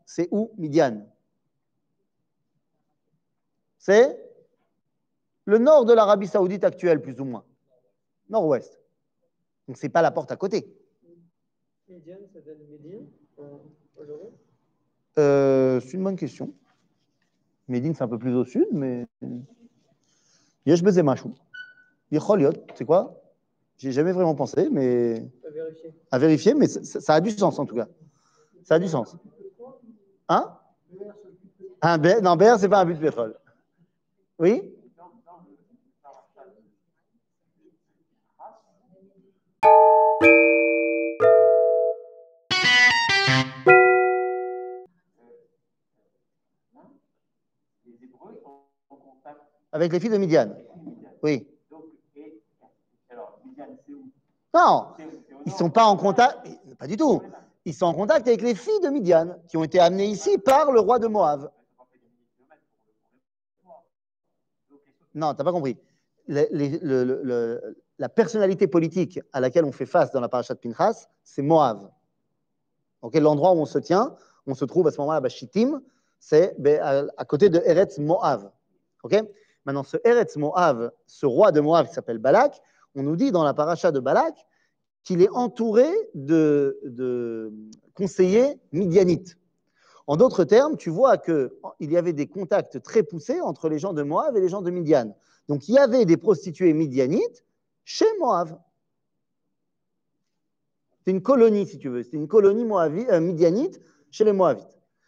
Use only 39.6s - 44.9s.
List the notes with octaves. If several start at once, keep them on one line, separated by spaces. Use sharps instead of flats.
A4 D#5 G#5 A5
E4 A#4 D5 D7 D#7
A4 B4 E5
F#4
B3
A#5
G4
C3
F#4 B4 F#5 F6 B6 D#7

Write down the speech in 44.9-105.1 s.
Avec les filles de Midian. Oui. Non, ils ne sont pas en contact, pas du tout. Ils sont en contact avec les filles de Midian, qui ont été amenées ici par le roi de Moab. Non, tu n'as pas compris. La personnalité politique à laquelle on fait face dans la paracha de Pinchas, c'est Moab. Donc, l'endroit où on se tient, on se trouve à ce moment-là, à Shittim, c'est à, côté de Eretz Moab. Ok? Maintenant, ce Eretz Moab, ce roi de Moab qui s'appelle Balak, on nous dit dans la paracha de Balak qu'il est entouré de, conseillers midianites. En d'autres termes, tu vois qu'il y avait des contacts très poussés entre les gens de Moab et les gens de Midian. Donc, il y avait des prostituées midianites chez Moab. C'est une colonie, si tu veux. C'est une colonie moavi- euh, midianite chez les Moabites.